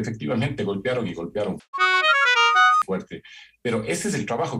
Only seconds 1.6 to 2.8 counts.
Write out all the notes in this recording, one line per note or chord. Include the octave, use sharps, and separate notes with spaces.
C#6
F#4 D#6
C#6
D#5
F6
C#5
F6
B4
A#4 D#6
F#5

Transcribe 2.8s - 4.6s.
fuerte, pero ese es el trabajo